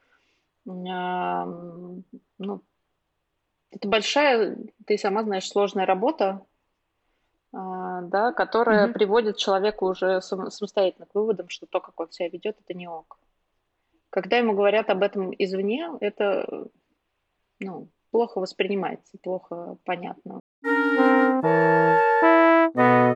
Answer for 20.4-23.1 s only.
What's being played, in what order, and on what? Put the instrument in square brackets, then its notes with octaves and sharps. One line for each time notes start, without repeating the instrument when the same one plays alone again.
[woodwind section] C#4 D4 A#4
[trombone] C4
[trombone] E3 [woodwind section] A#4 C#5 A5
[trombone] E4
[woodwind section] B2 A4 D#5 [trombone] B3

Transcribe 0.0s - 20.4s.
Ну, это большая, ты сама знаешь, сложная работа, а, да, которая угу. приводит человека уже самостоятельно к выводам, что то, как он себя ведет, это не ок. Когда ему говорят об этом извне, это ну, плохо воспринимается, плохо понятно.